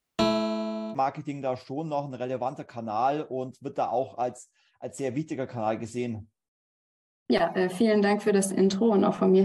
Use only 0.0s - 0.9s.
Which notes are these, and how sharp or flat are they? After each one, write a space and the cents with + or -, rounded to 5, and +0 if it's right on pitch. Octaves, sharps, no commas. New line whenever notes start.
A3 -30 E4 +5